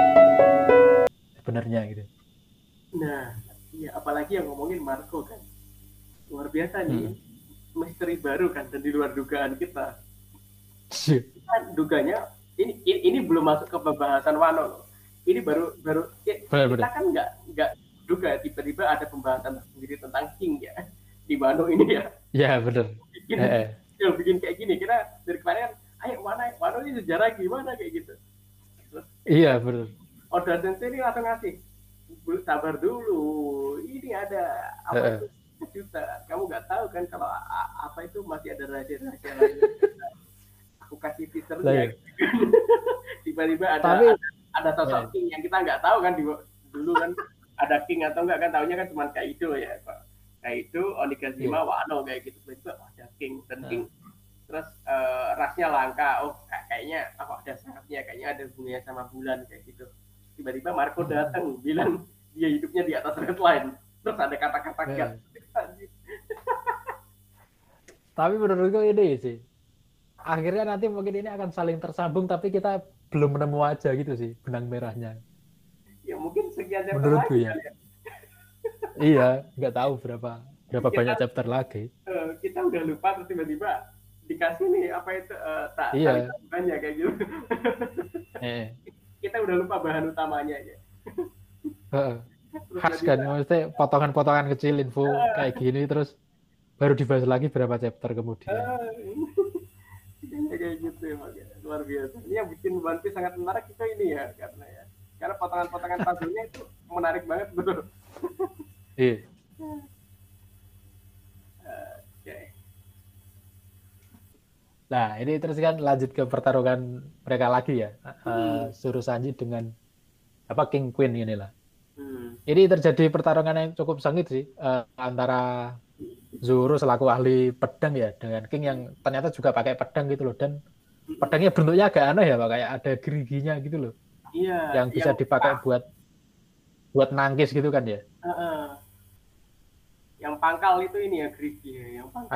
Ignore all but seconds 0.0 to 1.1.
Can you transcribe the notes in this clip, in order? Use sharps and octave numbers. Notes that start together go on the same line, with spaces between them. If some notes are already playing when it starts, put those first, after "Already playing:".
Already playing: E5 F#5
E5
C#5
B4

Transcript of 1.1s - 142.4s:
sebenarnya gitu. Nah, ya apalagi yang ngomongin Marco kan. Luar biasa nih. Hmm. misteri baru kan dan di luar dugaan kita. Kan duganya ini, ini ini belum masuk ke pembahasan Wano loh. Ini baru baru ya, benar, kita benar. kan nggak nggak duga tiba-tiba ada pembahasan sendiri tentang King ya di Wano ini ya. Ya benar. Bikin, eh. Yang bikin kayak gini kita dari kemarin kan, ayo mana Wano ini sejarah gimana kayak gitu. Terus, iya benar. Oda Sensei ini langsung ngasih sabar dulu ini ada apa uh, itu juta kamu nggak tahu kan kalau apa itu masih ada rahasia-rahasia lain aku kasih teasernya tiba-tiba ada, Tapi, ada ada sosok yeah. king yang kita nggak tahu kan di, dulu kan ada king atau enggak kan tahunya kan cuma itu ya itu Onigashima yeah. Wano kayak gitu tiba-tiba ada king dan nah. king terus uh, rasnya langka oh kayaknya apa ada sangatnya kayaknya ada hubungannya sama bulan kayak gitu tiba-tiba Marco hmm. datang bilang dia hidupnya di atas red line terus ada kata-kata yeah. Tapi menurutku ini sih. Akhirnya nanti mungkin ini akan saling tersambung tapi kita belum menemu aja gitu sih benang merahnya. Ya mungkin sekian chapter menurutku ya. ya. Iya nggak tahu berapa berapa kita, banyak chapter lagi. Uh, kita udah lupa terus tiba-tiba dikasih nih apa itu uh, tak iya. banyak kayak gitu. Eh. Kita udah lupa bahan utamanya ya. Khas kan, maksudnya potongan-potongan kecil info kayak gini terus baru dibahas lagi berapa chapter kemudian. ya, kayak gitu ya, luar biasa. Ini yang bikin One Piece sangat menarik kita ini ya, karena ya, karena potongan-potongan puzzle-nya itu menarik banget betul. Iya. Nah, ini terus kan lanjut ke pertarungan mereka lagi ya. Hmm. Uh, Suruh Sanji dengan apa King Queen ini lah. Hmm. Ini terjadi pertarungan yang cukup sengit sih uh, antara Zoro selaku ahli pedang ya dengan King yang ternyata juga pakai pedang gitu loh dan pedangnya bentuknya agak aneh ya Pak kayak ada geriginya gitu loh. Iya. Yang bisa yang dipakai ah. buat buat nangkis gitu kan ya. Uh, uh. Yang pangkal itu ini ya gerigi ya, yang pangkal.